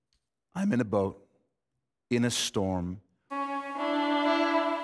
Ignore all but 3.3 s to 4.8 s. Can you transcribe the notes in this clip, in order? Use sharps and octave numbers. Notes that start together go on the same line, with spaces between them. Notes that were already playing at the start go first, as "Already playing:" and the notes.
Already playing: C#4
D4 E4
E4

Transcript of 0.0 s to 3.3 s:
I'm in a boat in a storm